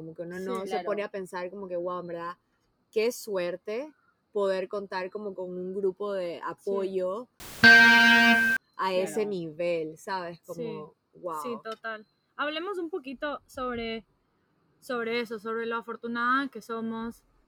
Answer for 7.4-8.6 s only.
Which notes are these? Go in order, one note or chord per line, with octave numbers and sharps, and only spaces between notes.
A#3 G6